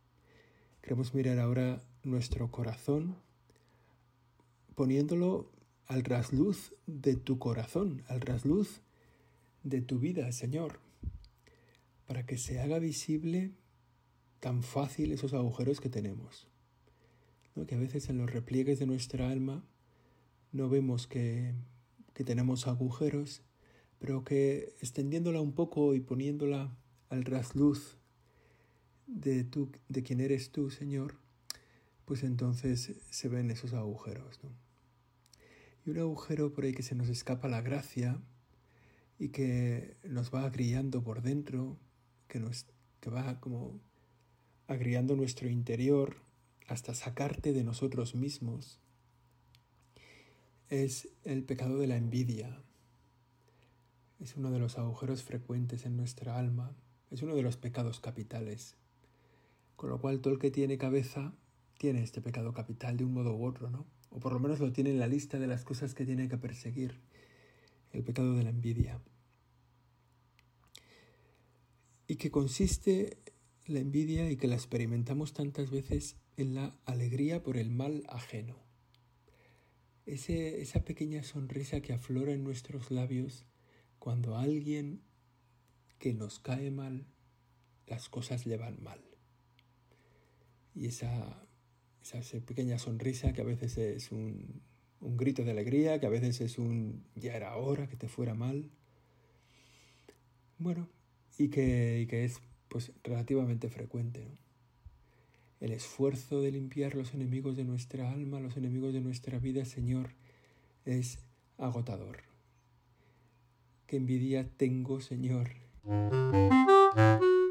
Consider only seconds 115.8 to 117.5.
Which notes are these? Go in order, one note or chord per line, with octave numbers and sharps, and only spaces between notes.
G#2
C3
G2
C4
G4
A2
F#4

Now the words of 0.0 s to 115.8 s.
Queremos mirar ahora nuestro corazón poniéndolo al rasluz de tu corazón, al rasluz de tu vida, Señor, para que se haga visible tan fácil esos agujeros que tenemos. Que a veces en los repliegues de nuestra alma no vemos que, que tenemos agujeros pero que extendiéndola un poco y poniéndola al rasluz de, tú, de quien eres tú, Señor, pues entonces se ven esos agujeros. ¿no? Y un agujero por ahí que se nos escapa la gracia y que nos va agriando por dentro, que, nos, que va como agriando nuestro interior hasta sacarte de nosotros mismos, es el pecado de la envidia es uno de los agujeros frecuentes en nuestra alma, es uno de los pecados capitales. Con lo cual todo el que tiene cabeza tiene este pecado capital de un modo u otro, ¿no? O por lo menos lo tiene en la lista de las cosas que tiene que perseguir, el pecado de la envidia. Y que consiste la envidia y que la experimentamos tantas veces en la alegría por el mal ajeno. Ese, esa pequeña sonrisa que aflora en nuestros labios cuando alguien que nos cae mal, las cosas le van mal. Y esa, esa pequeña sonrisa que a veces es un, un grito de alegría, que a veces es un ya era hora que te fuera mal. Bueno, y que, y que es pues relativamente frecuente. El esfuerzo de limpiar los enemigos de nuestra alma, los enemigos de nuestra vida, Señor, es agotador. Qué envidia tengo, Señor,